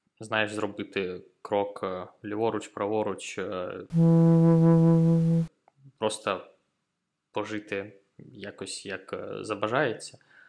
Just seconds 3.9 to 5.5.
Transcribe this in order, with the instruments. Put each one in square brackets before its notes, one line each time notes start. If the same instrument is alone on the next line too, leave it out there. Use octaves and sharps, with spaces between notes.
[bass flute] E3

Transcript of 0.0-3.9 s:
знаєш, зробити крок е, ліворуч, праворуч,